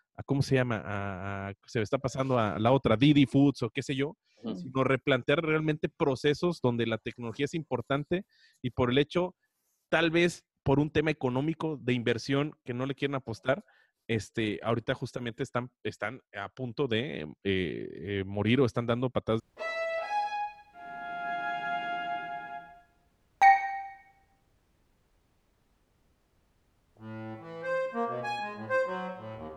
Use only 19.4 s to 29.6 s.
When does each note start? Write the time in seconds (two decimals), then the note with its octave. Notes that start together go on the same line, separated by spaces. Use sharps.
19.59 E5
20.04 G#5
20.78 F5 G#5
23.42 G5 A#6 C#7
26.98 A2
27.40 E3
27.63 C5
27.94 A#3
28.08 B2
28.24 G#5
28.41 G#3
28.55 A2
28.69 C5
28.86 F#3
29.17 A2
29.35 D#2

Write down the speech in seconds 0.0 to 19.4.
¿cómo se llama? A, se está pasando a la otra, Didi Foods o qué sé yo, sino replantear realmente procesos donde la tecnología es importante y por el hecho, tal vez por un tema económico de inversión que no le quieren apostar, este, ahorita justamente están, están a punto de eh, eh, morir o están dando patadas